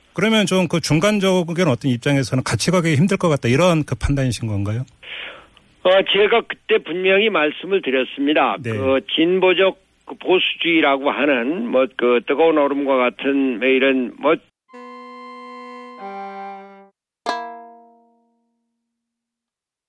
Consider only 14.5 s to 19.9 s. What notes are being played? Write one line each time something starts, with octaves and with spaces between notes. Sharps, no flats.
B3 C6
G3 G5
A#3 E4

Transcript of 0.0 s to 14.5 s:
그러면 좀 그 중간적인 어떤 입장에서는 같이 가기 힘들 것 같다 이런 그 판단이신 건가요? 어, 제가 그때 분명히 말씀을 드렸습니다. 네. 그 진보적 그 보수주의라고 하는 뭐 그 뜨거운 얼음과 같은 뭐 이런 뭐